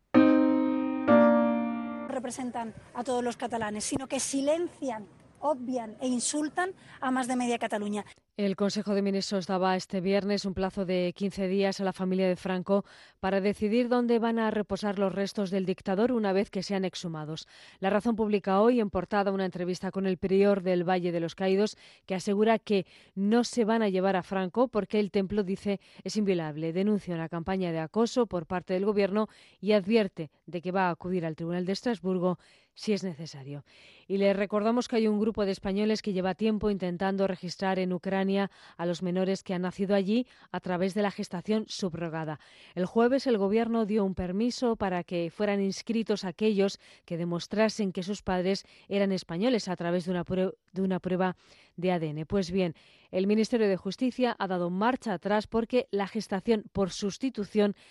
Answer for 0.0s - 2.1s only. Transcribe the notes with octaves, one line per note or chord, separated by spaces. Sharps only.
C4 D#4
A#3 D4